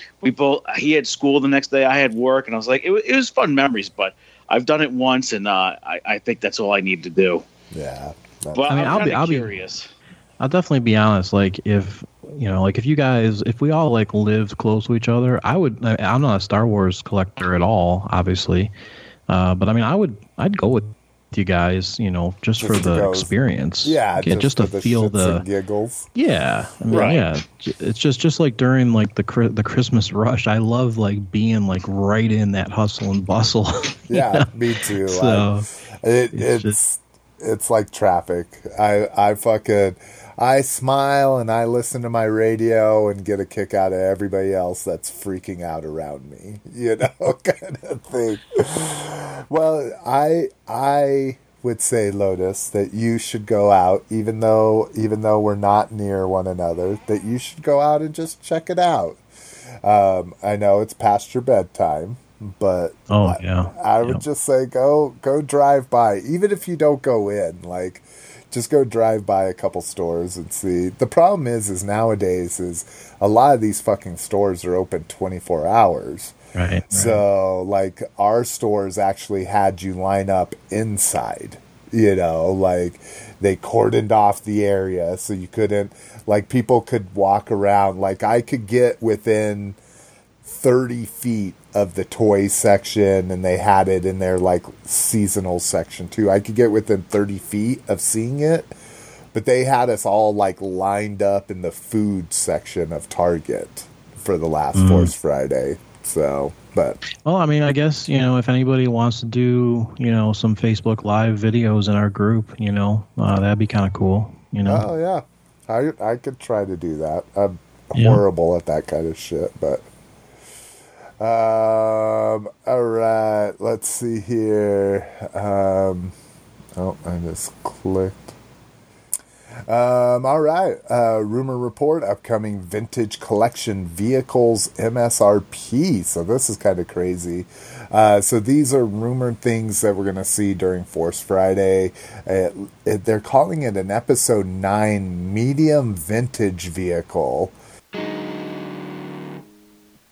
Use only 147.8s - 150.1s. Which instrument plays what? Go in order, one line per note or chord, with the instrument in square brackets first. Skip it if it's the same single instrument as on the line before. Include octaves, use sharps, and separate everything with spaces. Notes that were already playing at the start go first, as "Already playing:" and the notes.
[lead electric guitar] D3 F#3 [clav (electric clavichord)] G#3 D#4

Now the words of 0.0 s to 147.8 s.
We both. He had school the next day. I had work, and I was like, it, wa- it was fun memories. But I've done it once, and uh, I, I think that's all I need to do. yeah. But I mean, I'm I'll be- I'll be- curious. I'll definitely be honest. Like if you know, like if you guys, if we all like lived close to each other, I would. I, I'm not a Star Wars collector at all, obviously, uh, but I mean, I would. I'd go with you guys. You know, just, for Just to the go- experience. yeah, just, for to the feel the. giggles. Yeah, I mean, Right. yeah. It's just just like during like the the Christmas rush. I love like being like right in that hustle and bustle. Yeah, know? me too. So I, it, it's it's just- it's like traffic. I I fucking I smile and I listen to my radio and get a kick out of everybody else that's freaking out around me. You know, kind of thing. Well, I I would say Lotus that you should go out even though even though we're not near one another that you should go out and just check it out. Um, I know it's past your bedtime, but oh I- yeah, I would yeah. just say go go drive by, even if you don't go in. Like, just go drive by a couple stores and see. The problem is, is nowadays is a lot of these fucking stores are open twenty four hours. right. right. So, like, our stores actually had you line up inside. You know, like they cordoned off the area so you couldn't, like, people could walk around. Like, I could get within 30 feet of the toy section, and they had it in their, like, seasonal section too. I could get within 30 feet of seeing it, but they had us all, like, lined up in the food section of Target for the last Force Friday. So, but Well, I mean, I guess you know if anybody wants to do you know some Facebook Live videos in our group, you know uh, that'd be kind of cool. You know, oh yeah, I I could try to do that. I'm Yeah. horrible at that kind of shit, but um, all right. Let's see here. Um, oh, I just clicked. Um, all right. Uh, rumor report upcoming vintage collection vehicles MSRP. So this is kind of crazy. Uh, so these are rumored things that we're going to see during Force Friday. It, it, they're calling it an episode 9 medium vintage vehicle.